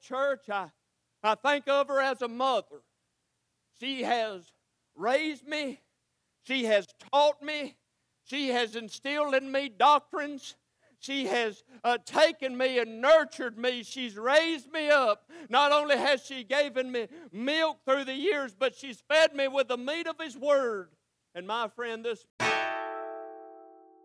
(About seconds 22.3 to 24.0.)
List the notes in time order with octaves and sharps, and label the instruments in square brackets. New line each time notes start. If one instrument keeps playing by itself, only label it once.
[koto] E4 F#4 G4 A4 D#5 E5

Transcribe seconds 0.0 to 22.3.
church, I, I think of her as a mother. She has raised me, she has taught me, she has instilled in me doctrines. She has uh, taken me and nurtured me. She's raised me up. Not only has she given me milk through the years, but she's fed me with the meat of His Word. And my friend, this